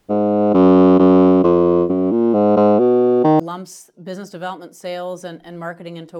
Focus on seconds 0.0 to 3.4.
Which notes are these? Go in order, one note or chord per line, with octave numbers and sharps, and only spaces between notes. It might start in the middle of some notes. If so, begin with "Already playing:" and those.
G#2
F#2
F#2
F2
F#2
A#2
G#2
G#2
B2
D#3